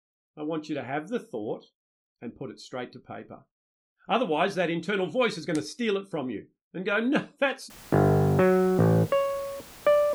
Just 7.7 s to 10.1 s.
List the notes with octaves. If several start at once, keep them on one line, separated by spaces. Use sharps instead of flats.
G1
F#3
A1
C#5
D5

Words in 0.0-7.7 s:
I want you to have the thought and put it straight to paper. Otherwise, that internal voice is going to steal it from you and go, no, that's